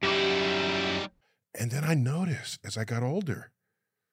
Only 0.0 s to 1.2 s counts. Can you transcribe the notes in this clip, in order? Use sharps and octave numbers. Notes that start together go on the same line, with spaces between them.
F#2 G3 D#4 E4 G4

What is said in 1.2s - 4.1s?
And then I noticed as I got older,